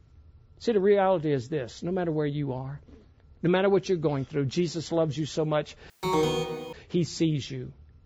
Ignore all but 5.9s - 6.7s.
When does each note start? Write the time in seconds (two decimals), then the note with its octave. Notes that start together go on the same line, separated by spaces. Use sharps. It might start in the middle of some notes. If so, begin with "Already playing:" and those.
6.03 F#3
6.13 D#3
6.23 B3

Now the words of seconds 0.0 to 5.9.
See, the reality is this no matter where you are, no matter what you're going through, Jesus loves you so much,